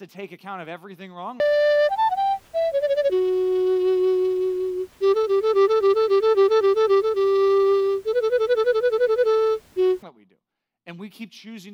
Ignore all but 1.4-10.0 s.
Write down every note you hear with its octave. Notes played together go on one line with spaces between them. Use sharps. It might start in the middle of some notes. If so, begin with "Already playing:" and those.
Already playing: D5
G5
A5
F#5
G5
E5
C#5
D5
C#5
D5
C#5
F#4
G4
A4
G4
A4
G4
A4
G4
A4
G4
A4
G4
A4
G4
A4
G4
A4
G4
A4
B4
A4
B4
A4
B4
A4
B4
A4
B4
A4
B4
A4
B4
A4
F#4